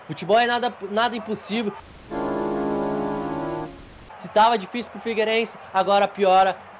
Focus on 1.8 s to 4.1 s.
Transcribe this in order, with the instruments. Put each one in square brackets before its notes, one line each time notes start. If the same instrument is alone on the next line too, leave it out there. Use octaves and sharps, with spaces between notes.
[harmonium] D#3 D4 E4 [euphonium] G#3 [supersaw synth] C#4 F4